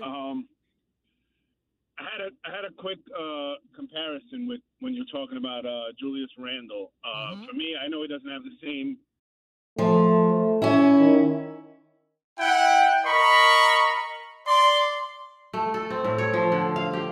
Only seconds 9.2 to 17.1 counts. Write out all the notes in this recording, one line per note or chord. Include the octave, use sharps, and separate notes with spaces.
F3 A3
C#4 E4
D#3
E4 F#5 G5
A#4 D#5 A#5 B5 C#6
D5 C6
A3
A4
C4
A2
C#5
F3
D3
F5
G4